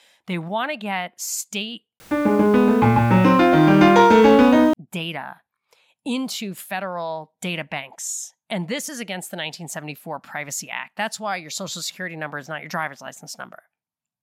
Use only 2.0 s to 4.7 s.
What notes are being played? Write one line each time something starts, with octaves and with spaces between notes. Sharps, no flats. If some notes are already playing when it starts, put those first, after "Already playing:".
D4
G#3
G#3
B3
A3
A#2
A#2
F#3
C4
F4
D#3
G3
F4
A#4
A3
C#4
B3
D#4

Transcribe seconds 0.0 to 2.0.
They want to get state